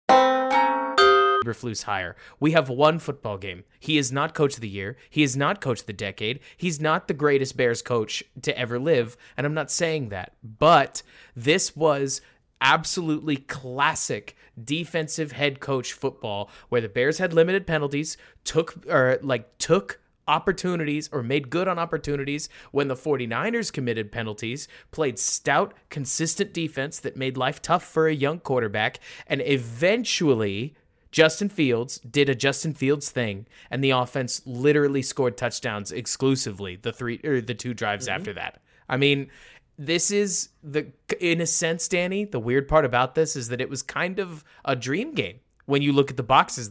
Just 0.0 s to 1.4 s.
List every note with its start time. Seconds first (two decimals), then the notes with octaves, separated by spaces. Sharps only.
0.09 A3 C4 B4 B5
0.51 A3 C#4 G#5 A#5
0.98 G4 C5 F5 D#6 G6 G7